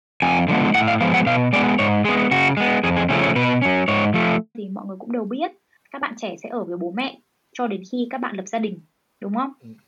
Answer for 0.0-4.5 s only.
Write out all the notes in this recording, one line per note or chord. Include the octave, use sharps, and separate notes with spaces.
F2 G#5
D3 F3 G#3 B3
A2 F#5
F5
F3 G#3 B3 F5
F#5
B2 F5
G#3 B3 D5
G#2 C#5
G#3 B3 G#4
C#3 F#4
G#3 B3
F2 G#4
G#4
C#3 F3 A3 C#4
C#5
B2 B4
F#3 C#4
G#2 C#5
F3 A3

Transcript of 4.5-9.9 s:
thì mọi người cũng đều biết các bạn trẻ sẽ ở với bố mẹ cho đến khi các bạn lập gia đình đúng không ừ.